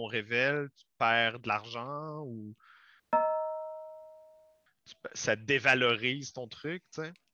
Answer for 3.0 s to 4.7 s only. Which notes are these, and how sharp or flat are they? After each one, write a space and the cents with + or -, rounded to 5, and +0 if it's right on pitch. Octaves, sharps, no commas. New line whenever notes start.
D#5 +15 A#5 +0 E6 +0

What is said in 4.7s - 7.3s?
ça dévalorise ton truc.